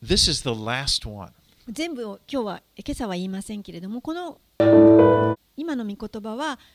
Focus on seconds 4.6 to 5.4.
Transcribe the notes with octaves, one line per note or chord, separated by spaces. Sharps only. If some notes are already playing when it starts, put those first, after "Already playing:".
Already playing: A2 D5
A3 E4
A2 B4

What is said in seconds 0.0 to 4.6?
this is the last one. 全部を今日は今朝は言いませんけれどもこの